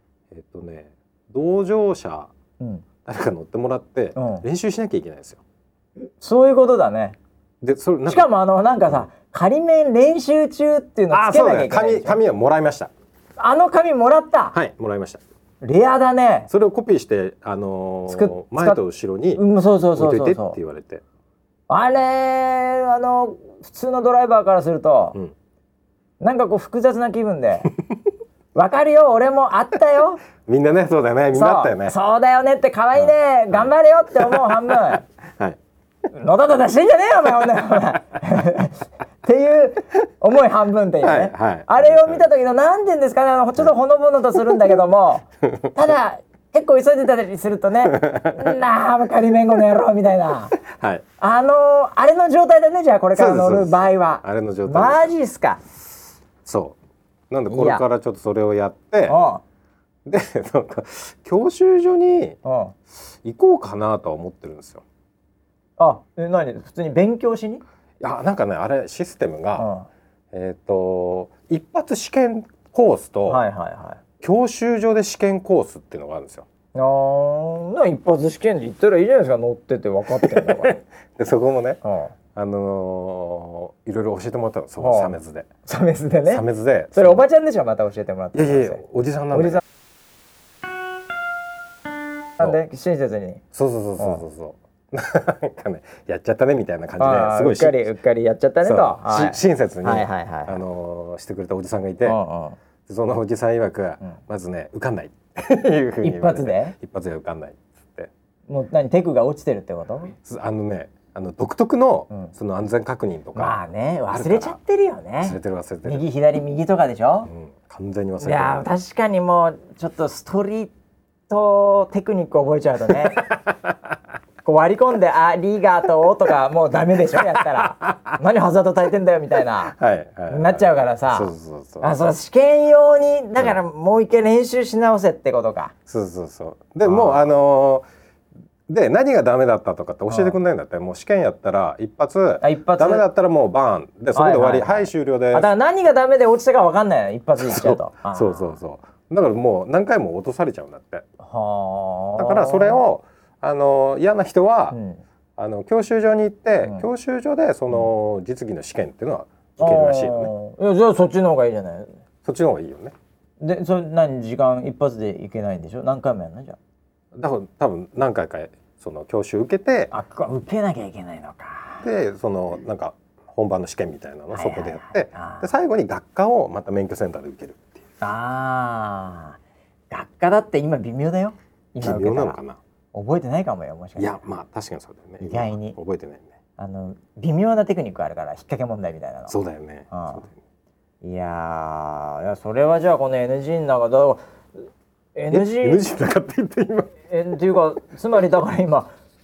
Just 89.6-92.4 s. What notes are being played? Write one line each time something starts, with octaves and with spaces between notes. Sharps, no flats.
F#4
F5
D4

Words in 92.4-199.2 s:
おじさんで親切にそうそうそうそうそうそう。なんかねやっちゃったねみたいな感じですごいうっかりうっかりやっちゃったねと、はい。し親切に、はいはいはいあのーしてくれたおじさんがいて、うんうん。そのおじさん曰く、ん。まずね受かんない。いうふう一発で？一発で受かんない。っつって。もう何テクが落ちてるってこと？すあのねあの独特の、うん。その安全確認とか、まあね忘れちゃってるよね。忘れてる忘れてる、右左右とかでしょ？う、ん、完全に忘れいてる。やー確かにもうちょっとストリートテクニック覚えちゃうとねこう割り込んで「あリーガーと」とかもうダメでしょ？やったら。何ハザード焚いてんだよみたいな。はいはいなっちゃうからさ。そうそうそうあそう試験用にだからもう一回練習し直せってことか。そうそうそう。でもうあのーで何がダメだったとかって教えてくんないんだって。もう試験やったら一発。あ一発？ダメだったらもうバーン。でそこで終わり。はいい、ははい。はい終了であだから何がダメで落ちたか分かんないの一発でいっちゃうと。そう。そうそうだからもう何回も落とされちゃうんだって。はあだからそれをあの嫌な人は、うん。あの教習所に行って、うん。教習所でその実技の試験っていうのは受けるらしいよね。じゃあそっちの方がいいじゃない？そっちの方がいいよね。でそれ何時間一発でいけないんでしょ？何回もやるのじゃだから多分何回かその教習受けてああ受けなきゃいけないのか。でそのなんか本番の試験みたいなのをそこでやって、で最後に学科をまた免許センターで受けるっていう。あー。学科だって今微妙だよ。今受微妙なのからな？覚えてないかもよもしかしたらいやまあ確かにそうだよね。意外に。今覚えてないね。あの微妙なテクニックあるから引っ掛け問題みたいなの。そうだよね。うだよね。いやーいやそれはじゃあこの NG の中だ NG, NG だかって言って今。えっていうかつまりだから今